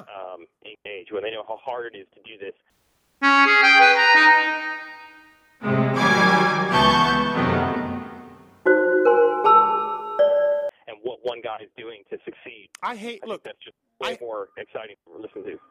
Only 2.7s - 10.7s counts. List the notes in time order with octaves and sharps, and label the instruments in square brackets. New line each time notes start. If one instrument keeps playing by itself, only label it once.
[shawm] C#4
G#4
G5
B4
A#5
D#4
[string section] A2 C3 G#3
D#3 F#3 G3 G#5 D6 G#6
C#2 E3 B3 A5 C#6 G6
F#2 C3 D#3 F#3 A3 B3
[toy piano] D#4 F#4 C5
A#4 G#5 C6
G#4 A5 B5 E6
D5